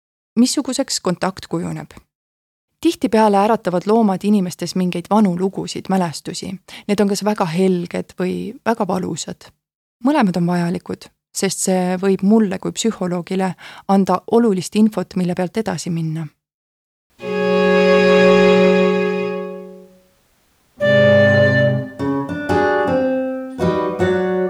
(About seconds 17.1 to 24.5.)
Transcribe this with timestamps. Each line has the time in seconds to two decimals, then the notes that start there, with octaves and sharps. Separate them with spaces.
17.24 F#3 G#4 C#5
20.80 G#2 C3 G#3 D5
21.99 C#3
22.29 D4
22.49 G3 D4 F#4 G#4
22.87 C4
23.58 G3 D#4 F#4 B4
23.99 F#3 F#4 C#5 D5